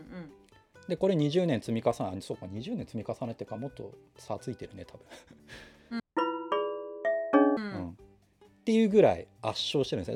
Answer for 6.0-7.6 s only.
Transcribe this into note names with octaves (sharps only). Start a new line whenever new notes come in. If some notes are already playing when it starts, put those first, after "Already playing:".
E4 F4 B4 B5
G#4 D5 B5
E5
C#4 D4 G#4 C#5 D#5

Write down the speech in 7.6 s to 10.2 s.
うん。うんっていうぐらい圧勝してるんですよ。